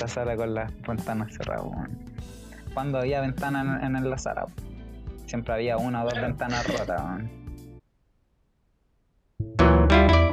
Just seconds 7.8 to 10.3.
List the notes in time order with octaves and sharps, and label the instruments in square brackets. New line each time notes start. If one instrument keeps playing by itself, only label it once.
[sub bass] A2
[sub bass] D2 [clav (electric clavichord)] A#2 E3 F#3
[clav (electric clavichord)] G3 E4 F4
[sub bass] E2 [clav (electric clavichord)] E4 D5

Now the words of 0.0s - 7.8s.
sala con las ventanas cerradas. Cuando había ventanas en, en la sala, siempre había una o dos Claro. ventanas rotas.